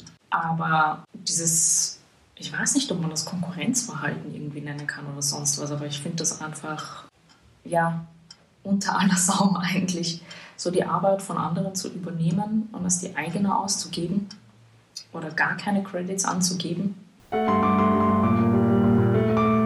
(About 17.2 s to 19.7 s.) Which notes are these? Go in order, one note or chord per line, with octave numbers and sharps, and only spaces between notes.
A3 F#5
G2 C6
G2 D6
A3 C6
G2
C6
G2
A#2 D6
A#3
G3
G3
A#2
A#2
A3
A3
D6
A3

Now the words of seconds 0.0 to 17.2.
Aber dieses, ich weiß nicht, ob man das Konkurrenzverhalten irgendwie nennen kann oder sonst was, aber ich finde das einfach, ja, unter aller Sau eigentlich, so die Arbeit von anderen zu übernehmen und als die eigene auszugeben oder gar keine Credits anzugeben,